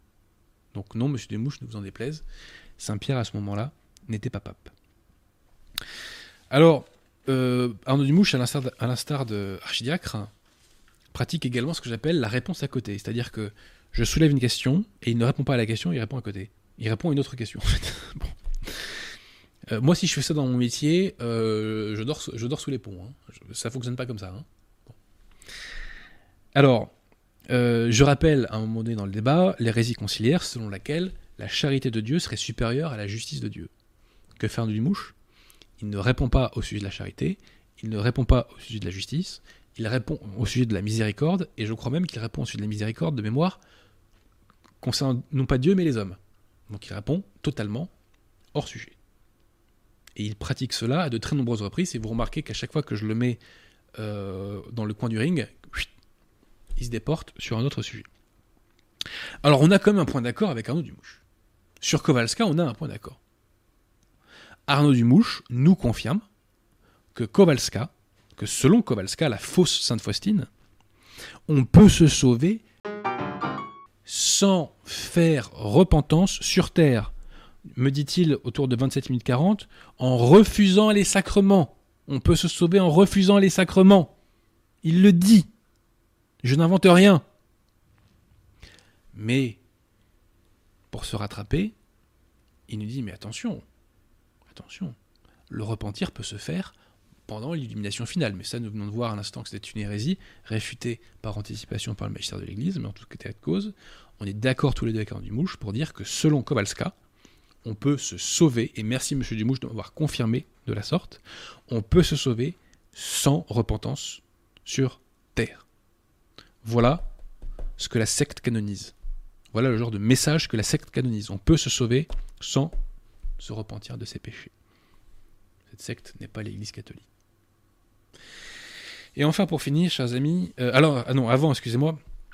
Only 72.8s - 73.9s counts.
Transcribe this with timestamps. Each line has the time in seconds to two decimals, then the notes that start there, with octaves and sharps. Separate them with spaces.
72.85 G#3
73.05 B2 G4 G5 A#5 D6
73.18 C2 F#2 D3
73.41 C#2 C4 D#4 A#4 D6 F6
73.58 C#6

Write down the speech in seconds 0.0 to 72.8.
Donc non, monsieur Desmouches, ne vous en déplaise, Saint Pierre à ce moment-là n'était pas pape. Alors, euh, Arnaud Dumouche, à l'instar de, Archidiacre, pratique également ce que j'appelle la réponse à côté. C'est-à-dire que je soulève une question et il ne répond pas à la question, il répond à côté. Il répond à une autre question, en fait. Euh, moi, si je fais ça dans mon métier, euh, je, dors, sous les ponts. hein. Je- ça fonctionne pas comme ça. hein. Alors, euh, je rappelle à un moment donné dans le débat l'hérésie conciliaire selon laquelle la charité de Dieu serait supérieure à la justice de Dieu. Que fait Arnaud Dumouche Il ne répond pas au sujet de la charité, il ne répond pas au sujet de la justice, il répond au sujet de la miséricorde, et je crois même qu'il répond au sujet de la miséricorde de mémoire concernant non pas Dieu mais les hommes. Donc il répond totalement hors sujet. Et il pratique cela à de très nombreuses reprises, et vous remarquez qu'à chaque fois que je le mets euh, dans le coin du ring, il se déporte sur un autre sujet. Alors on a quand même un point d'accord avec Arnaud Dumouche. Sur Kowalska, on a un point d'accord. Arnaud Dumouche nous confirme que Kowalska, que selon Kowalska, la fausse Sainte Faustine, on peut se sauver